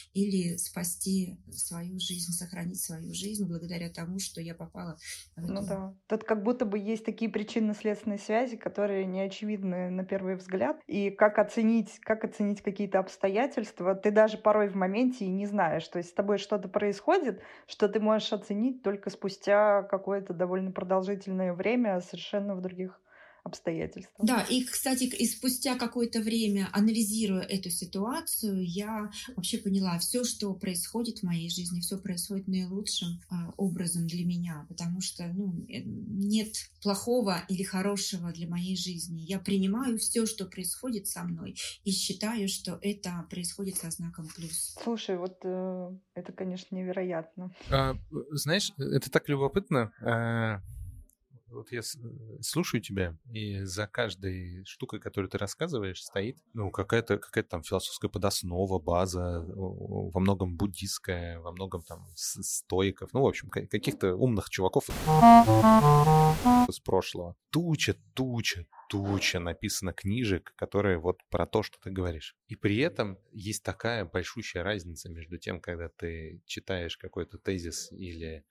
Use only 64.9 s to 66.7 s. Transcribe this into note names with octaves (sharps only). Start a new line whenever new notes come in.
D#3
A#3
A2
A3
D3
D#3
B3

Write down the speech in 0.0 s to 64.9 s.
или спасти свою жизнь, сохранить свою жизнь благодаря тому, что я попала в Ну да. Тут как будто бы есть такие причинно-следственные связи, которые не очевидны на первый взгляд. И как оценить, как оценить какие-то обстоятельства, ты даже порой в моменте и не знаешь. То есть с тобой что-то происходит, что ты можешь оценить только спустя какое-то довольно продолжительное время совершенно в других обстоятельствам. Да, и, кстати, и спустя какое-то время, анализируя эту ситуацию, я вообще поняла, все, что происходит в моей жизни, все происходит наилучшим а, образом для меня, потому что ну, э, нет плохого или хорошего для моей жизни. Я принимаю все, что происходит со мной, и считаю, что это происходит со знаком плюс. Слушай, вот э, это, конечно, невероятно. А, знаешь, это так любопытно. Вот я слушаю тебя, и за каждой штукой, которую ты рассказываешь, стоит ну, какая-то какая там философская подоснова, база, во многом буддистская, во многом там стойков, ну, в общем, каких-то умных чуваков